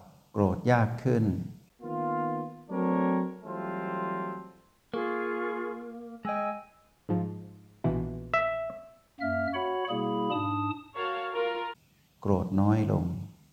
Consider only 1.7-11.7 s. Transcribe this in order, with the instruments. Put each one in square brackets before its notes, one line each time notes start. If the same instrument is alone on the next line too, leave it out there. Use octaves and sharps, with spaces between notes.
[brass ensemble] D#3 A#3 B3 F4
F#3 A3 C4 D4 A#4 C#5
E3 F#3 G3 A3 C4 F4
[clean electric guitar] A#3 [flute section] F4 G#4 C#6
[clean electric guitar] G#3 D#5 [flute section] G5 G#5 E6
[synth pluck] G#2 F3
A#1 B2 E3
[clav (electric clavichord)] E5
[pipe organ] F#2 A#3 E5 F6
F#4 C#5 F#5 B5
B2 G3 A#3 E4 G#4 B5
G#2 D4 A5 D#6
[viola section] F#4 A#4 C#5 F5 A5
F4 A#4